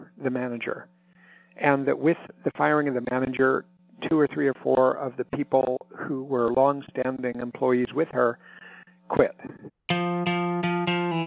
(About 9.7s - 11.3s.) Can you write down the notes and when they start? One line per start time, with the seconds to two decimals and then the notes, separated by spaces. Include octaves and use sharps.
9.90 F3
10.27 F3
10.64 F3
10.87 F3
11.11 E3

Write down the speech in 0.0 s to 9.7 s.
the manager. And that with the firing of the manager, two or three or four of the people who were long-standing employees with her quit.